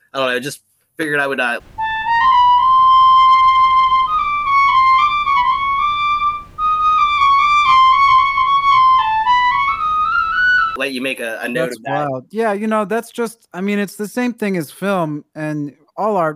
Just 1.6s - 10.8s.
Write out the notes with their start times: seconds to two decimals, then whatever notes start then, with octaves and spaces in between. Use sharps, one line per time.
1.78 A5
2.06 A#5
2.21 C6
2.31 B5
2.58 C6
4.07 D#6
4.19 D6
4.45 C#6
4.68 B5
4.72 C6
4.99 D6
5.25 C#6
5.36 B5
5.44 C6
5.51 C#6
5.78 D6
6.58 D#6
6.79 D#6
6.98 D6
7.18 C#6
7.39 D6
7.65 C6
7.92 C#6
8.08 C6
8.18 C#6
8.37 C6
8.45 C#6
8.60 C#6
8.71 C6
8.99 A5
9.25 B5
9.51 C#6
9.68 E6
9.79 D#6
10.05 E6
10.12 F6
10.18 E6
10.32 F#6
10.58 E6